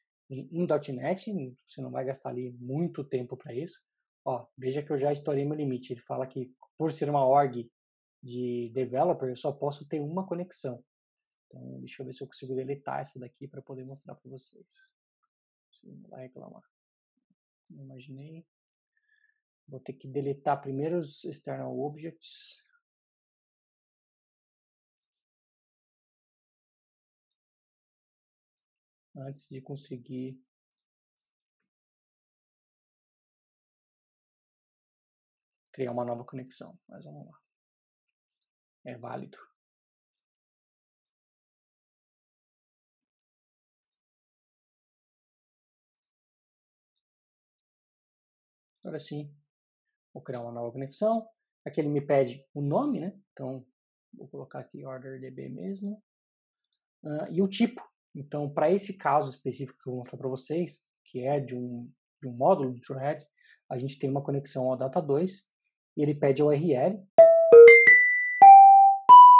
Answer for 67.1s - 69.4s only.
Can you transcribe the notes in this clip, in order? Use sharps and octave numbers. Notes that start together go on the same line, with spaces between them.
E5
A#4
C7
B6
G5
B5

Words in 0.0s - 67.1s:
em .NET, você não vai gastar ali muito tempo para isso. Ó, veja que eu já estourei meu limite. Ele fala que por ser uma org de developer, eu só posso ter uma conexão. Então, deixa eu ver se eu consigo deletar essa daqui para poder mostrar para vocês. Se não vai reclamar. Imaginei. Vou ter que deletar primeiro os external objects. Antes de conseguir criar uma nova conexão. Mas vamos lá é válido. Agora sim, vou criar uma nova conexão. Aqui ele me pede o nome, né? Então, vou colocar aqui order.db mesmo. Uh, e o tipo. Então, para esse caso específico que eu vou mostrar para vocês, que é de um, de um módulo do TrueHead, a gente tem uma conexão ao Data2 e ele pede a URL.